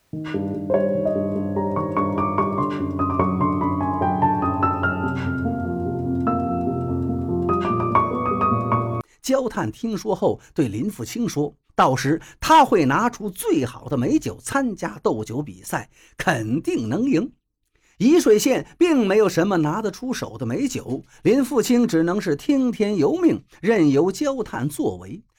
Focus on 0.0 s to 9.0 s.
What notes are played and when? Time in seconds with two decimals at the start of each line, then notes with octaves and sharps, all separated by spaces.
0.13 D#3
0.34 G2
0.54 G2
0.70 C5
0.74 G3 C#5
0.95 D#3
1.05 D#5
1.15 G2
1.36 G2
1.56 G3 A#5
1.76 D#3 C#6
1.97 G2 C#6
2.18 G2 D6
2.38 G3 C#6
2.58 D3 C6
2.79 F#2
2.99 F#2 D#6
3.10 D6
3.19 F#3 C#6
3.40 D3 C6
3.61 F#2 B5
3.81 F#2 G#5
4.01 F#3 G5
4.22 D3 A5
4.42 F#2 D#6
4.63 F#2 E6
4.83 F#3 F6
5.03 C3
5.24 F2
5.45 A#3
5.65 F3
5.86 C3
6.06 F2
6.27 A#3 E6
6.47 F3
6.67 C3
6.88 F2
7.08 A#3
7.29 F3
7.49 G3 D#6
7.65 A#2 D6
7.80 D6
7.91 A#2 C#6
8.11 B3
8.26 D#6
8.31 G3
8.41 D#6
8.51 A#2
8.72 A#2 C#6